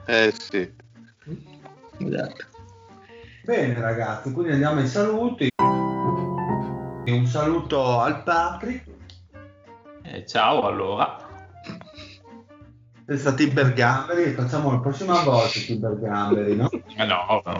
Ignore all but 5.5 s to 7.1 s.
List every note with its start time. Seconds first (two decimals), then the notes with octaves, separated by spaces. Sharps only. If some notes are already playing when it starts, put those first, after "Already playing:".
5.59 C2 C3 E3 G3 B5
6.04 F#2 C#3 F3
6.38 A5
6.48 C#2 C3 F3 A#5